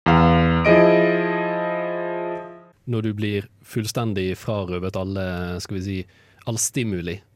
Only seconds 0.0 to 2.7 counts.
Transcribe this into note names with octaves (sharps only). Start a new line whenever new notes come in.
E2 F5
F3 E4 G#4 D#5 D7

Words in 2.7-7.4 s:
når du blir fullstendig frarøvet alle, skal vi si, all stimuli.